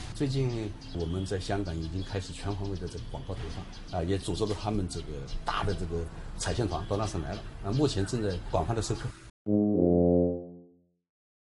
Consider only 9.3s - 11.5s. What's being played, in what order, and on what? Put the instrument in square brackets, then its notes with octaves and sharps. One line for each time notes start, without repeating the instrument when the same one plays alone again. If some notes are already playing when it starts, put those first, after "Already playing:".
[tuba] G#2
F2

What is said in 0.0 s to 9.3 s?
最近我们在香港已经开始全方位的这个广告投放，啊，也组织了他们这个大的这个彩线团到那上来了，啊，目前正在广泛的授课。